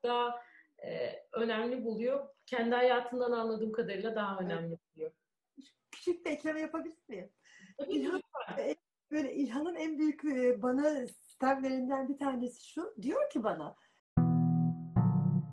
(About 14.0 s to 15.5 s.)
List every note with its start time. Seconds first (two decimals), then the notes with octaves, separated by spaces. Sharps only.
14.17 B2 E3 B3
14.96 A#2 D3 F3 F#3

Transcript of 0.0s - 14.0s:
daha e, önemli buluyor. Kendi hayatından anladığım kadarıyla daha önemli buluyor. Küçük bir ekleme yapabilir miyim? İlhan, böyle İlhan'ın en büyük e, bana sistemlerinden bir tanesi şu. Diyor ki bana,